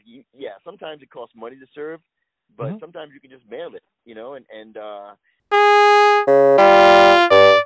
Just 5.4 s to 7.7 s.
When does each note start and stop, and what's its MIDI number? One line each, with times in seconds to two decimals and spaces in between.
5.53 6.20 68
6.27 6.54 49
6.58 7.13 55
6.58 7.25 65
7.31 7.52 43
7.31 7.59 74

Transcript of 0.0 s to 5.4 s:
You, yeah, sometimes it costs money to serve, but Mhm. sometimes you can just mail it, you know, and and uh,